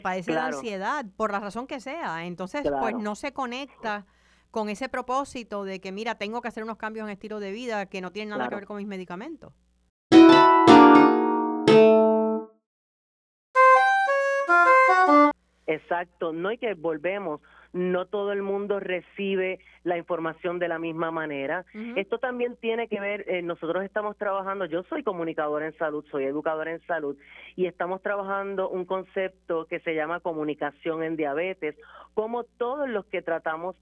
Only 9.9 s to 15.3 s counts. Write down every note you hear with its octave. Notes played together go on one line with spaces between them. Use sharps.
E4 F#4 D#5
A5 B5
A#3 D4 F#4 G#4
D#4
A3
C5
G5
C#5
F4
C5
F#4
D4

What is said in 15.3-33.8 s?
Exacto, no hay que volvemos no todo el mundo recibe la información de la misma manera. Esto también tiene que ver, eh, nosotros estamos trabajando, yo soy comunicadora en salud, soy educadora en salud, y estamos trabajando un concepto que se llama comunicación en diabetes, como todos los que tratamos